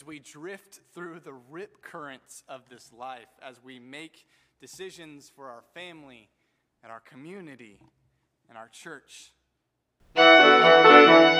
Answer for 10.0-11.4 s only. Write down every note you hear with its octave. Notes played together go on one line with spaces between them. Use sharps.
E3 F#5
B3 D4 F#4 A4
E3 F#5
B3 D4 F#4 A4
E3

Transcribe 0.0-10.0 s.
we drift through the rip currents of this life, as we make decisions for our family and our community and our church,